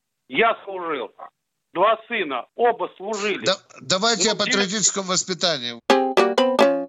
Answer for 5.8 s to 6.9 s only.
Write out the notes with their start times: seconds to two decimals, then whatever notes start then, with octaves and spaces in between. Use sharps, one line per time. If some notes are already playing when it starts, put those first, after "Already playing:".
5.90 C4 G4 G#4
6.17 G3 A#3 F#4
6.38 B3 C4 B5
6.59 F3 C#4 D4